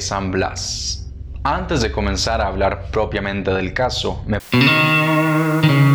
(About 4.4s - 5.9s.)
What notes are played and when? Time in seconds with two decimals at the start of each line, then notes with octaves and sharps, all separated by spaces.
4.54 B2
4.61 C#3
4.67 D#3
5.63 D#3
5.69 C#3